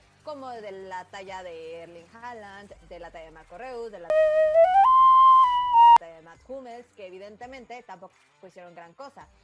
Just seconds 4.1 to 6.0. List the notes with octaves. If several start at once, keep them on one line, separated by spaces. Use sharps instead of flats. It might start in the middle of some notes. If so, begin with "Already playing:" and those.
Already playing: D#5
E5
F#5
G5
C6
B5
A#5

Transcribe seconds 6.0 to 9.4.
talla de Matt Hummels, que evidentemente tampoco hicieron gran cosa.